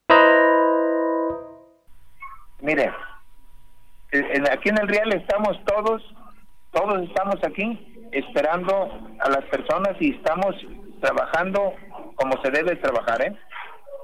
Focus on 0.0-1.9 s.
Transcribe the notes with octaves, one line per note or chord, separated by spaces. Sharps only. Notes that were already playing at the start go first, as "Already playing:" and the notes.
E4 B4 C5 D#5 A#5